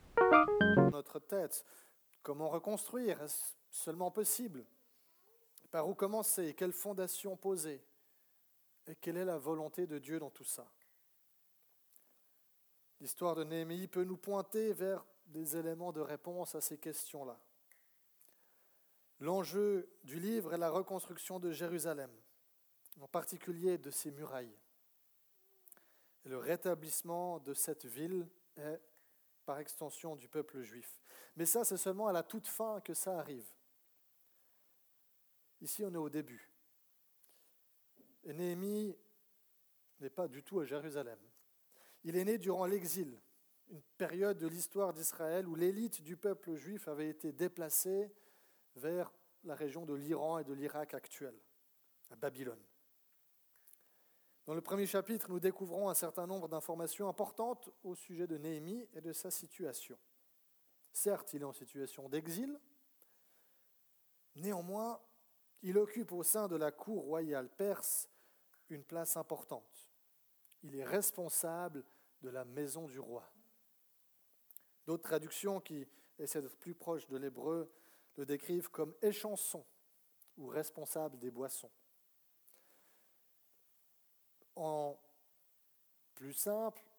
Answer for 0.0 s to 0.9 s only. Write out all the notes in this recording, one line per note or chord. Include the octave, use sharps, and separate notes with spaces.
F#4 A#4
D#4 F5 D6 D#6
G#4
F#2 G#3 G6
C#3 F#3 A#3 F4